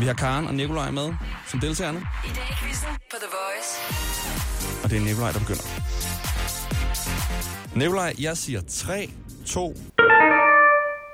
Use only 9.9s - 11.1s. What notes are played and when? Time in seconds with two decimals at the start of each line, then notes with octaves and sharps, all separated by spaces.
9.99 A#4
10.10 A5
10.20 D#4
10.31 D5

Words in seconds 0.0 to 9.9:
Vi har Karen og Nikolaj med som deltagerne. I dag quizzen på The Voice. Og det er Nikolaj, der begynder. Nikolaj, jeg siger 3, 2,